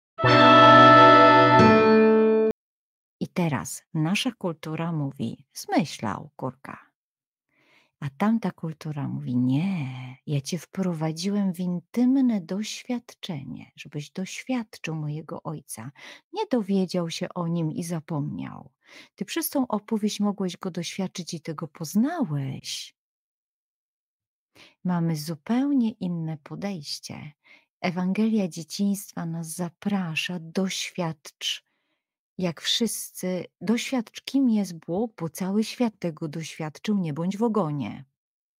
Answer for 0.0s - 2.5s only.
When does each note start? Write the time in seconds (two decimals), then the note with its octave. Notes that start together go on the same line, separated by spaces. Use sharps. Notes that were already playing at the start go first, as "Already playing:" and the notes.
0.24 B2 D4 D#4 E5 A5
1.59 A3